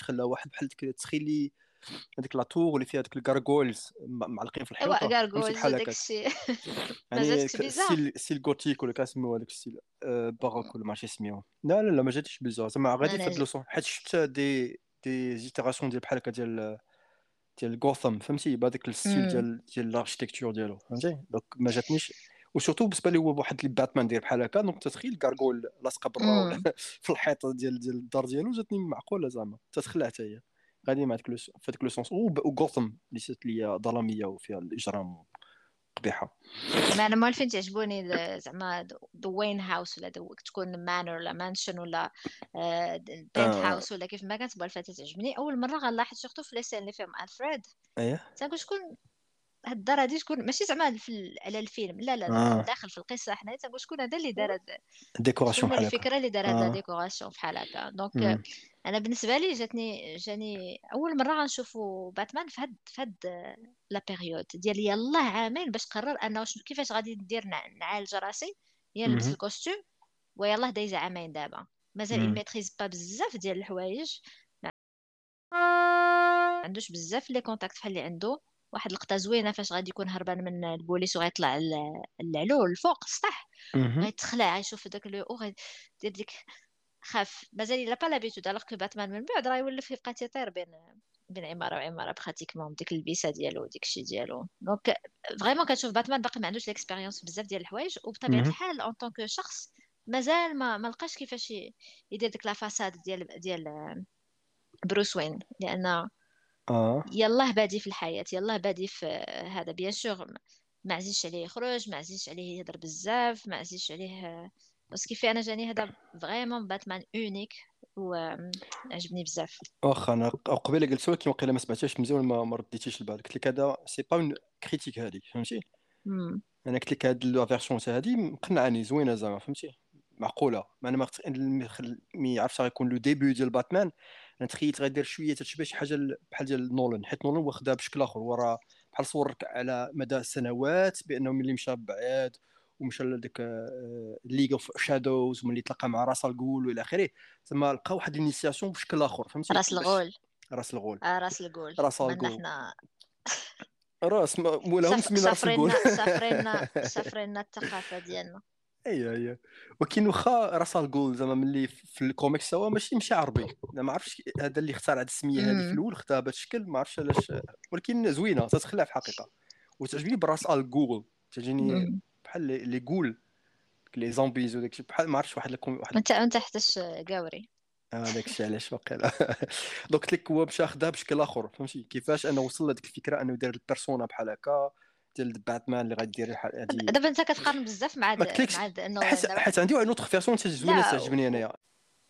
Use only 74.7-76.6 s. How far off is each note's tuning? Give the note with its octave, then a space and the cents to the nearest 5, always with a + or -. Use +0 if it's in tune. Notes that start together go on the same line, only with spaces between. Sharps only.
F4 +5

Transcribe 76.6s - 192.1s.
عندوش بزاف les contacts بحال اللي عنده واحد اللقطه زوينة فاش غادي يكون هربان من البوليس وغيطلع ل- لعلو الفوق السطح. غيتخلع يشوف داك le haut غيدير ديك خاف مازال il a pas l'habitude alors que باتمان من بعد راه يولف يبقى تيطير بين بين عمارة وعمارة pratiquement بديك ال pièce ديالو وديك الشيء ديالو donc vraiment كتشوف باتمان باقي ما عندوش l'expérience بزاف ديال الحوايج وبطبيعة. الحال en tant que شخص مازال ما ما لقاش كيفاش يدير ديك la façade ديال ديال Bruce Wayne لأن آه. يلاه بادي في الحياة يلاه بادي في هذا bien sûr ما عزيزش عليه يخرج ما عزيزش عليه يهضر بزاف ما عزيزش عليه بس كيف أنا جاني هذا vraiment باتمان unique وعجبني بزاف. واخا أنا قبيلة قلت لك وقيلا ما سمعتهاش مزيان ما ما رديتيش البال. قلت لك هذا c'est pas une critique هذه فهمتي. أنا قلت لك هاد la version تاع هذه مقنعاني زوينة زعما فهمتي؟ معقولة. ما أنا ما mais عرفتش غيكون le début ديال باتمان أنا تخيلت غيدير شوية تتشبه شي حاجة بحال ديال نولان حيت نولان واخدها بشكل آخر وراه بحال صورك على مدى سنوات بانه ملي مشى بعاد ومشى لديك League of Shadows وملي تلاقى مع راس الغول وإلى آخره. زعما لقى واحد الإنيسياسيون بشكل آخر فهمتي؟ راس الغول. راس الغول. آه راس الغول. راس الغول. حنا. راس ما ولا هم سف... مسمين راس الغول. سافرينا سافرينا الثقافة ديالنا. أي أي. ولكن واخا راس الغول زعما ملي في الكوميكس هو ماشي ماشي عربي. ما عرفتش هذا اللي اختار هذه السمية هذه في. الأول اختارها بهذا الشكل ما عرفتش علاش. ولكن زوينة تتخلع في الحقيقة. وتعجبني براس الغول تجيني مم. بحال les goules les zombies وداك الشيء. بحال ما عرفتش واحد لكم واحد انت انت حتىش قاوري. آه داك الشيء علاش واقيلا. donc قلت لك هو مشى خدها بشكل آخر فهمتي؟ كيفاش أنا وصل لهذيك الفكرة أنه يدير ال persona بحال هكا. ديال باتمان اللي غادير هذه دابا انت كتقارن بزاف مع ما د... قلتلكش مع. انه حيت عندي واحد une autre version زوينه لا. تعجبني أنايا.